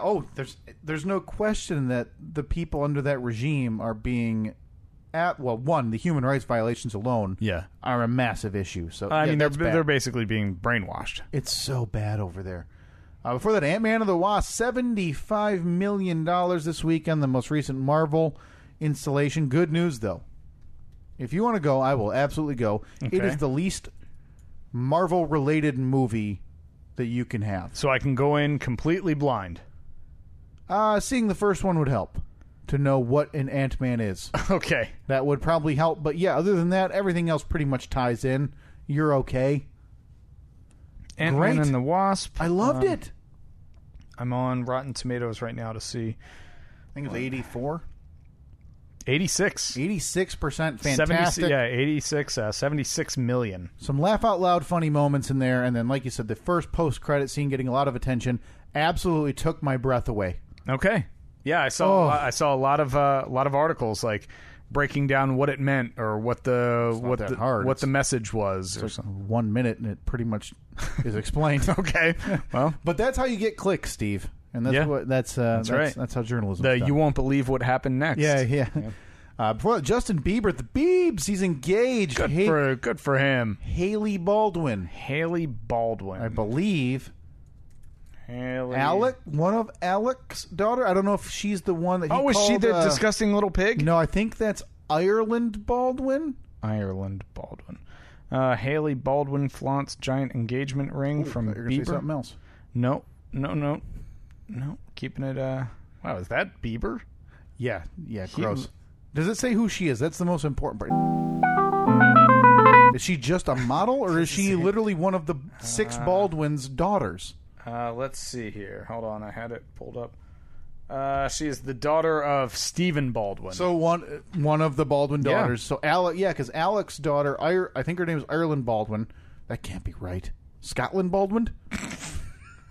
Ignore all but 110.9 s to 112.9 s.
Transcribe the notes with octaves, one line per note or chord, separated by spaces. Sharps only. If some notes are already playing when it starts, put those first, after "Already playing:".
Already playing: E3 G3 B3 G5
F#5
G4
G4
B2 A3 C4 A4
F#5
E5
C5
B4
A4
C5
B4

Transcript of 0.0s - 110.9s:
Oh, there's there's no question that the people under that regime are being at well, one the human rights violations alone Yeah. are a massive issue. So I yeah, mean, they're bad. they're basically being brainwashed. It's so bad over there. Uh, before that, Ant Man and the Wasp, seventy-five million dollars this weekend. The most recent Marvel installation. Good news though. If you want to go, I will absolutely go. It Okay. is the least Marvel-related movie that you can have. So I can go in completely blind. Uh, seeing the first one would help to know what an Ant Man is. Okay. that would probably help. But yeah, other than that, everything else pretty much ties in. You're okay. Ant Great. Man and the Wasp. I loved Um, it. I'm on Rotten Tomatoes right now to see. I think it was 84. 86. 86% 70 fantastic. yeah, 86, uh, 76 million. Some laugh out loud funny moments in there. And then, like you said, the first post credit scene getting a lot of attention absolutely took my breath away. Okay. Yeah, I saw Oh. I saw a lot of uh, a lot of articles like breaking down what it meant or what the what the hard. what the message was. It's something. one minute and it pretty much is explained. Okay. Well, But that's how you get clicks, Steve. And that's Yeah. what that's uh, that's, right. That's how journalism. the you won't believe what happened next. Yeah, yeah. Uh, before that, Justin Bieber, the Biebs, he's engaged. Good Ha- for good for him. Hailey Baldwin, Hailey Baldwin. I believe. Hailey. Alec, one of Alec's daughter. I don't know if she's the one that. He Oh, is she the uh, disgusting little pig? No, I think that's Ireland Baldwin. Ireland Baldwin. Uh, Hailey Baldwin flaunts giant engagement ring from gonna say Bieber. something else. No, no, no, no. Keeping it. Uh, wow, is that Bieber? Yeah, yeah, gross. Does it say who she is? That's the most important part.